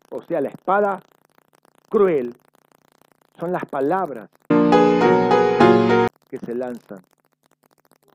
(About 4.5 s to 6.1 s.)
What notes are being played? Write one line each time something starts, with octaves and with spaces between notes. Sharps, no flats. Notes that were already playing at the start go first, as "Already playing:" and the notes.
Already playing: D3 F3 A#3 D4
G#4 B4
B2 F#3 F#4 A#4
G#4 B4
A#2 F#3 F4 G#4
F#4 A#4